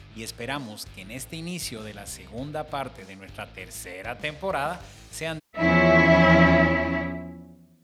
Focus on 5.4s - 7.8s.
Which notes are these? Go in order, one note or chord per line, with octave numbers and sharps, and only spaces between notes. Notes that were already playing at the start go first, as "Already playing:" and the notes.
E2 F3 C#4 E4 E5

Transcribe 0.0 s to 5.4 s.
y esperamos que en este inicio de la segunda parte de nuestra tercera temporada sean